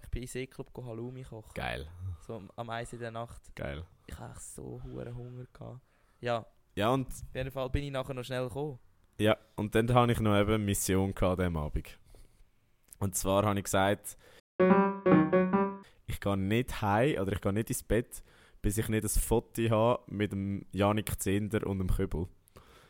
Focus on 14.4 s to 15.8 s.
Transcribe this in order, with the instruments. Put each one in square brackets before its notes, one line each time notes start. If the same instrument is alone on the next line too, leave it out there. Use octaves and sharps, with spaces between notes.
[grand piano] F#3
G3
F#3
D#3
F#3
G3